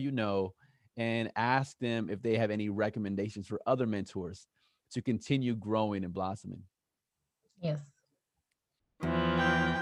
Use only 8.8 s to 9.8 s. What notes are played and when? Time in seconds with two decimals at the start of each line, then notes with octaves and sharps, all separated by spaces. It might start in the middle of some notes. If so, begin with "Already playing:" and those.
9.03 E2 E3 F3
9.38 G5